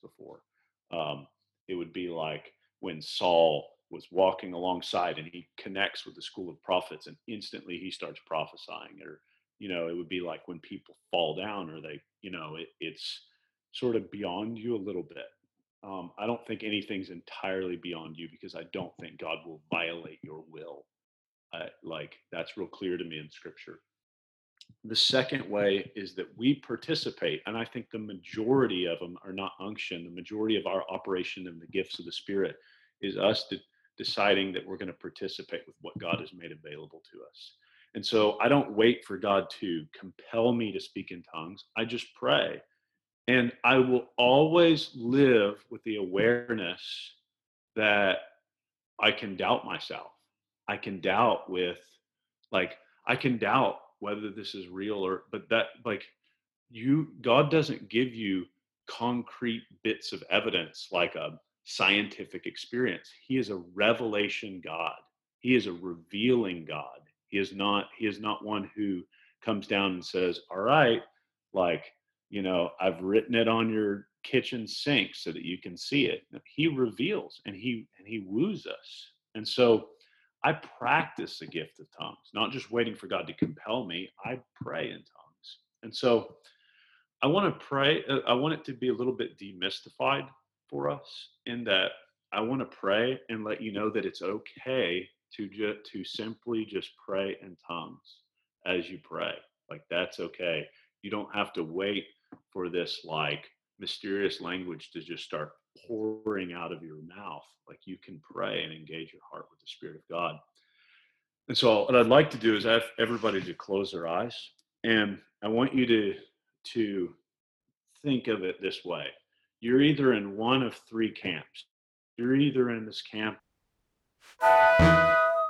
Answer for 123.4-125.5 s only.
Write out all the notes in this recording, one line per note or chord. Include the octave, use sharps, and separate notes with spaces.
B4 E5 F#5 A5 D#6
E2 D#3 E3 D#6